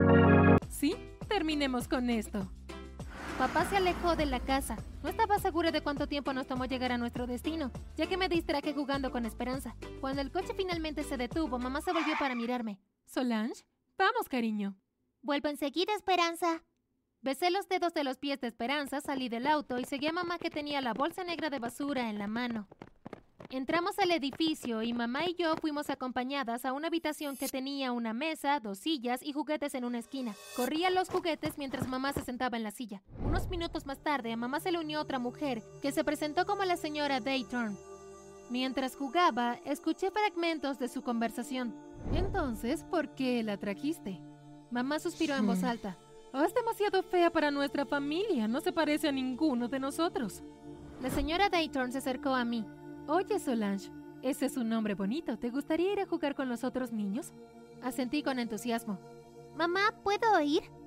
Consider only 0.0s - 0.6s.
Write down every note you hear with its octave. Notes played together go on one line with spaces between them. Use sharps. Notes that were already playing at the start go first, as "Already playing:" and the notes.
Already playing: F#2 D#3 F#3 A#3 C#4
A#4
G#4